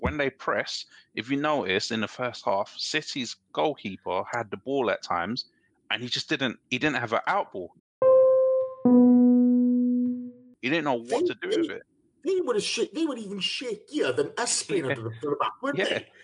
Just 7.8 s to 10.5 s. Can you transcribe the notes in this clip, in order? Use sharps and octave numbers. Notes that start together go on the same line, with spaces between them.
C5
B3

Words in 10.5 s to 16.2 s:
He didn't know what to do with it. They would have shake, they would even shakier than us playing Yeah. under the, the back, wouldn't Yeah, they?